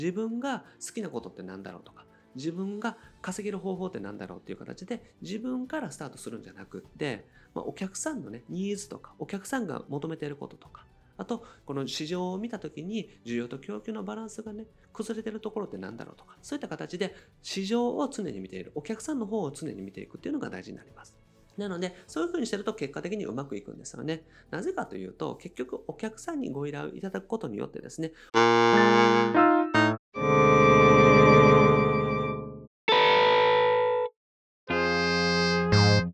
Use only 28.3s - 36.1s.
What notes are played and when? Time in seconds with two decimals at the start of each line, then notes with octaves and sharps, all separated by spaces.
28.36 A#2
28.73 G#3 A6
29.34 D#4 F4 E6
29.74 A2 D#4
30.18 D2 B2 D3 G#3 C4 D6
32.89 A4 B4
34.70 F2 F3 F4 G#4 C5
35.72 G#2 C5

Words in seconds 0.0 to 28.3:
自分が好きなことってなんだろうとか。自分が稼げる方法って何だろうっていう形で自分からスタートするんじゃなくって、まあ、お客さんのねニーズとかお客さんが求めていることとかあと、この市場を見た時に、需要と供給のバランスがね、崩れてるところって何だろうとか、そういった形で市場を常に見ている、お客さんの方を常に見ていくっていうのが大事になります。なので、そういう風にしてると結果的にうまくいくんですよね。なぜかというと、結局お客さんにご依頼をいただくことによってですね、